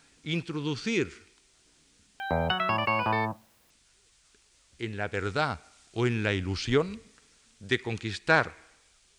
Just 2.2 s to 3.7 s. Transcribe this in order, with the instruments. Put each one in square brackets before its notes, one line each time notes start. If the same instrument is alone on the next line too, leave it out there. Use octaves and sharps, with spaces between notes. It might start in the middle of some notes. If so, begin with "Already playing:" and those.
Already playing: [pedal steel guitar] G5
[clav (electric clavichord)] E2
[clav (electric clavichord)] F#3 [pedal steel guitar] F#5
[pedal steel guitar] E5
[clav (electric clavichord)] A2 [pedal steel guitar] C#5
[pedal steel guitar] D5
[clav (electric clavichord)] A2 [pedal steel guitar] C#5
[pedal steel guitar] B4
[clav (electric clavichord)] A2
[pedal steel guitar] A4